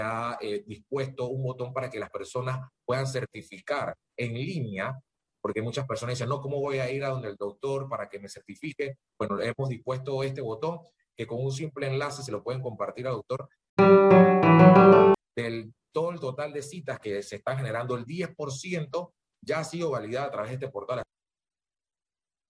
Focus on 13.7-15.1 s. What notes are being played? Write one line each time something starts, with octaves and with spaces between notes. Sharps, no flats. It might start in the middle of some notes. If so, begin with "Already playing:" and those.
G3
F#3
E3
F#3
G3
A3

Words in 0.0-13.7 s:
ha eh, dispuesto un botón para que las personas puedan certificar en línea, porque muchas personas dicen, no, ¿cómo voy a ir a donde el doctor para que me certifique? Bueno, hemos dispuesto este botón que con un simple enlace se lo pueden compartir al doctor